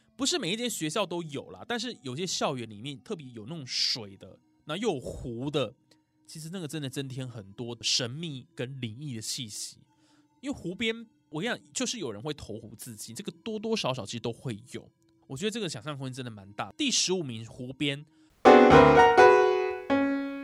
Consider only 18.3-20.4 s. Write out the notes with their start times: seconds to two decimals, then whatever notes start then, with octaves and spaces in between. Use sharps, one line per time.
18.45 B3 C4 D4 F#4 G#4
18.70 D2 C4 A#4 B4
18.95 A#4 F#5 A#5
19.18 F#4 G#4 B4
19.90 C#4